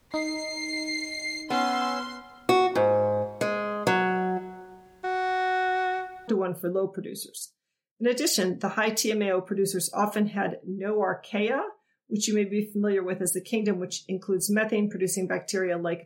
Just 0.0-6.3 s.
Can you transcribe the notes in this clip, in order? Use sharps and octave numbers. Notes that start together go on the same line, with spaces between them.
D#4 C7
B3 C#4 C6 E6
F#4
G#2
G#3
F#3
F#4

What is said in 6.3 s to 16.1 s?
to 1 for low producers. In addition, the high TMAO producers often had no archaea, which you may be familiar with as the kingdom, which includes methane producing bacteria like